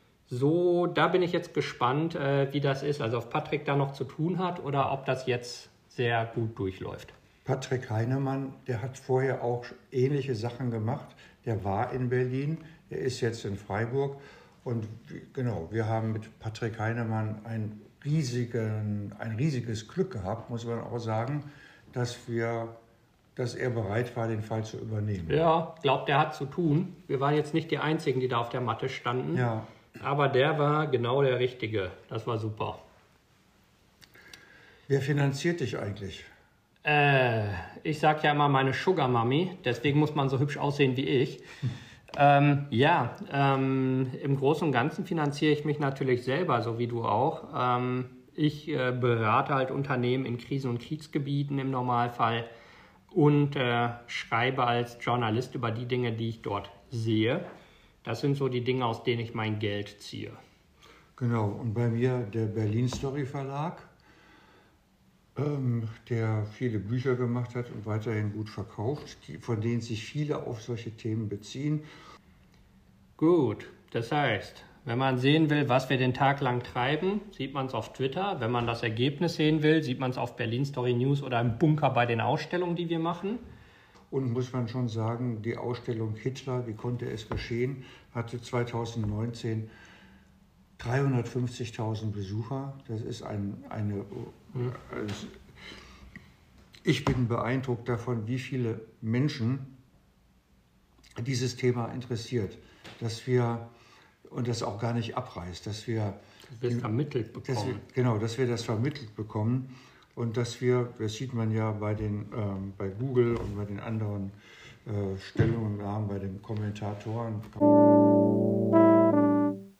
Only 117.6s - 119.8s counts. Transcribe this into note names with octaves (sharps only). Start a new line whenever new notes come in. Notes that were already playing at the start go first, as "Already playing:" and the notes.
Already playing: A2 G3 D4
E4
D4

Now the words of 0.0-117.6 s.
so, da bin ich jetzt gespannt, äh, wie das ist. Also ob Patrick da noch zu tun hat oder ob das jetzt sehr gut durchläuft. Patrick Heinemann, der hat vorher auch ähnliche Sachen gemacht. Der war in Berlin, der ist jetzt in Freiburg. Und genau, wir haben mit Patrick Heinemann ein, riesigen, ein riesiges Glück gehabt, muss man auch sagen, dass, wir, dass er bereit war, den Fall zu übernehmen. Ja, glaubt, der hat zu tun. Wir waren jetzt nicht die Einzigen, die da auf der Matte standen. Ja. Aber der war genau der Richtige. Das war super. Wer finanziert dich eigentlich? Äh, ich sag ja immer meine Sugar Mami, deswegen muss man so hübsch aussehen wie ich. Ähm, ja, ähm, im Großen und Ganzen finanziere ich mich natürlich selber, so wie du auch. Ähm, ich äh, berate halt Unternehmen in Krisen- und Kriegsgebieten im Normalfall und äh, schreibe als Journalist über die Dinge, die ich dort sehe. Das sind so die Dinge, aus denen ich mein Geld ziehe. Genau, und bei mir der Berlin Story Verlag. ähm, der viele Bücher gemacht hat und weiterhin gut verkauft, die, von denen sich viele auf solche Themen beziehen. Gut, das heißt, wenn man sehen will, was wir den Tag lang treiben, sieht man es auf Twitter. Wenn man das Ergebnis sehen will, sieht man es auf Berlin Story News oder im Bunker bei den Ausstellungen, die wir machen. Und muss man schon sagen, die Ausstellung Hitler, wie konnte es geschehen, hatte 2019 350.000 Besucher. Das ist ein, eine. Mhm. Ich bin beeindruckt davon, wie viele Menschen dieses Thema interessiert, dass wir und das auch gar nicht abreißt, dass wir das wir vermittelt bekommen. Dass wir, genau, dass wir das vermittelt bekommen und dass wir, das sieht man ja bei den ähm, bei Google und bei den anderen äh, Stellungnahmen, bei den Kommentatoren,